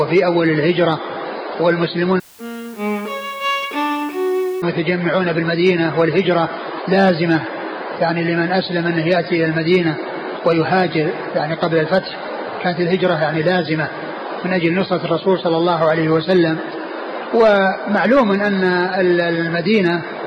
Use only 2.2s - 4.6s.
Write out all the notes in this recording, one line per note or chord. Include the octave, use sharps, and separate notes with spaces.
A#3
G#3
C#5
C#5
D4
F#4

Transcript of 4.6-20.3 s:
متجمعون بالمدينة والهجرة لازمة يعني لمن أسلم أنه يأتي إلى المدينة ويهاجر يعني قبل الفتح. كانت الهجرة يعني لازمة من أجل نصرة الرسول صلى الله عليه وسلم. ومعلوم أن المدينة